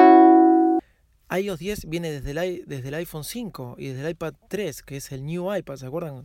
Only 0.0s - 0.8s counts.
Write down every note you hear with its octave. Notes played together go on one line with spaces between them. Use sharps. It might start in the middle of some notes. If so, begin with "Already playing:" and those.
Already playing: C#4 E4 F#4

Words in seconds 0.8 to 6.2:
iOS 10 viene desde el, iPhone 5 y desde el iPad 3, que es el New iPad, ¿se acuerdan?